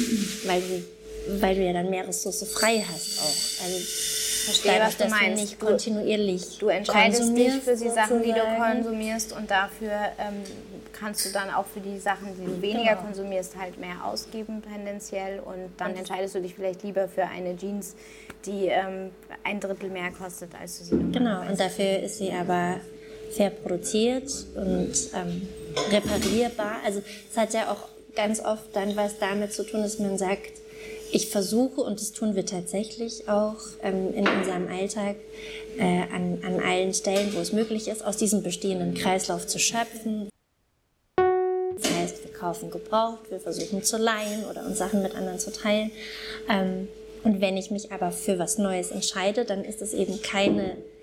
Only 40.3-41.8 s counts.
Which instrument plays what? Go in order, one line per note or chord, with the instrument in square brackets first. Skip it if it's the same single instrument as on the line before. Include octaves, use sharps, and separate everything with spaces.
[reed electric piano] F#4